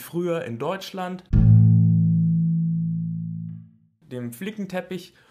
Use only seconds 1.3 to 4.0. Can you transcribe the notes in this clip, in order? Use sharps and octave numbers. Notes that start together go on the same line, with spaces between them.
A2 E3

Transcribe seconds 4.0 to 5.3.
dem Flickenteppich,